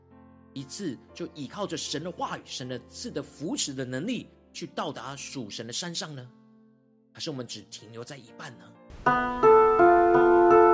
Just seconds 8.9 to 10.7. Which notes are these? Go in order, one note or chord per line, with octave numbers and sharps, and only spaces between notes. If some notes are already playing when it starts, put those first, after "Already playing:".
B3
A4
F4
B3
A4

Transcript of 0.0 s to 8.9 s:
一次就依靠着神的话语、神的赐的扶持的能力，去到达属神的山上呢？还是我们只停留在一半呢？